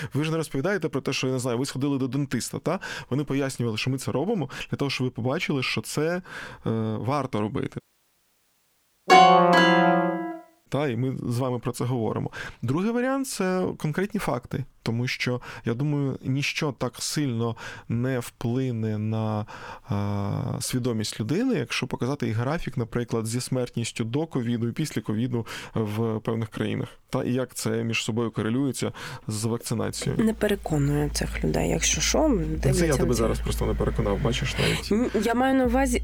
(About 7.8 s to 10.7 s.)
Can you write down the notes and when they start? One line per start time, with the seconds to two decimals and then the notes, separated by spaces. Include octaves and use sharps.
9.10 F3 F#3 F4 F#4 C#5
9.53 E4 F5